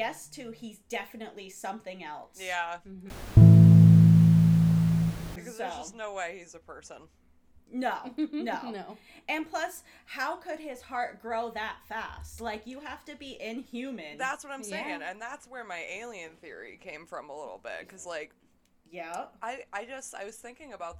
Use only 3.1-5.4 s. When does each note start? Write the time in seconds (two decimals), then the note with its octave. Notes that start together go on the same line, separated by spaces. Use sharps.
3.37 A2 E3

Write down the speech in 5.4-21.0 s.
because there's just no way he's a person. No, no, no. And plus, how could his heart grow that fast? Like you have to be inhuman. That's what I'm saying, Yeah. and that's where my alien theory came from a little bit. Because like, yeah. I I just I was thinking about